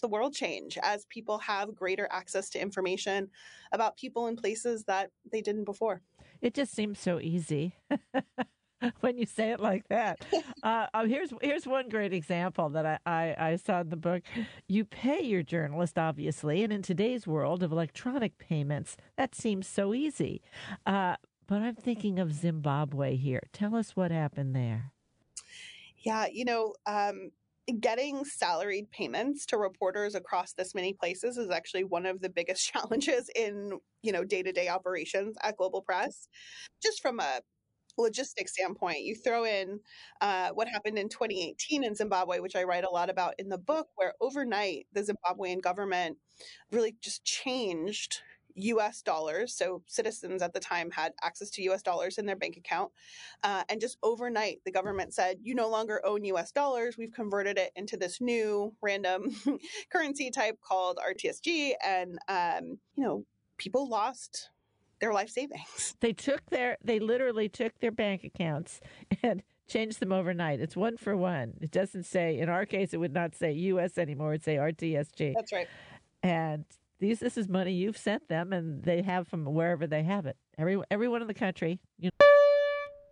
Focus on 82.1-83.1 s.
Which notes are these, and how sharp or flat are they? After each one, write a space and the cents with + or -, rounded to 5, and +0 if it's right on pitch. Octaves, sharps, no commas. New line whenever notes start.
D5 -35